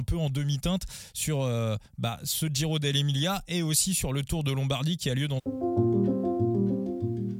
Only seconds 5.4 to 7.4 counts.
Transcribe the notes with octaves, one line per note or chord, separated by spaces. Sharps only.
C4
F4
A#2
G3
C4
F4
A#2
G3
C4
F4
A#2
G3